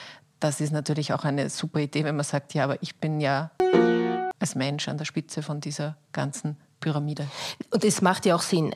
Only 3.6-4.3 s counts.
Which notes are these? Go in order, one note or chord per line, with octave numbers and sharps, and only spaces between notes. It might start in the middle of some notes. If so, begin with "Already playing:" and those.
Already playing: F#4
F3 A#3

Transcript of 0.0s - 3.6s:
das ist natürlich auch eine super Idee, wenn man sagt, ja, aber ich bin ja